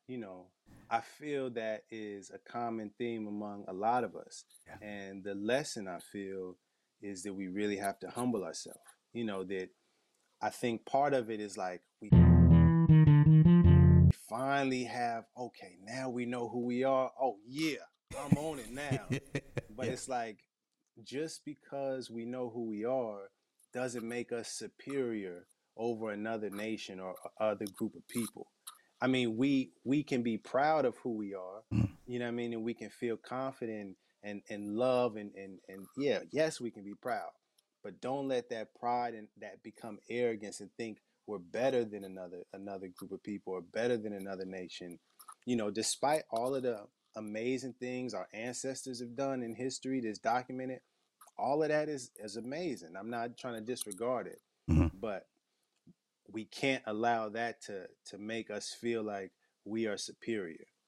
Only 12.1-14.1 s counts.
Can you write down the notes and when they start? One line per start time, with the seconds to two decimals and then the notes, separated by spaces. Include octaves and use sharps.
12.12 E2 B2 F3
12.51 E3
12.89 D#3
13.07 D3
13.26 D#3
13.45 F3
13.64 F2 C#3 F3